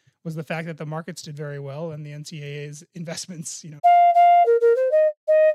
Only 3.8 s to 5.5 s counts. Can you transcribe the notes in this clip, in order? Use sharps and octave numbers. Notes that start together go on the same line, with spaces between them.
F5
F5
A#4
A#4
C5
D#5
D#5